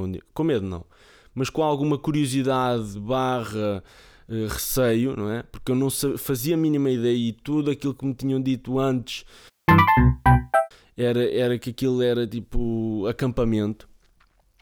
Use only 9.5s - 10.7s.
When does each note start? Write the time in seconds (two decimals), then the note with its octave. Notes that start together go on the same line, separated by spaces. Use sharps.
9.68 G2 E3 A5 C6
9.78 B5 D6
9.87 A5 C6
9.97 C2 B2
10.26 C2 B2 G5 B5
10.54 E5 G5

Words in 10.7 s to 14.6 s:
era, era que aquilo era tipo acampamento